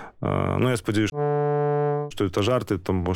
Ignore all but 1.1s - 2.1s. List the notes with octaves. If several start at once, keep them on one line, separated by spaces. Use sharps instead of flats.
D3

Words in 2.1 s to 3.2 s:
что это жарты там